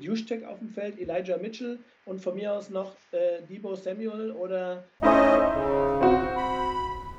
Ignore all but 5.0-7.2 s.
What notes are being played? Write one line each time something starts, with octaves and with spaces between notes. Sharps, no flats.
A3 C#4 D#4 E4 C5 D#5
C#3
C4 F#4
B5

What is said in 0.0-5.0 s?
Juszczyk auf dem Feld, Elijah Mitchell und von mir aus noch äh, Debo Samuel oder,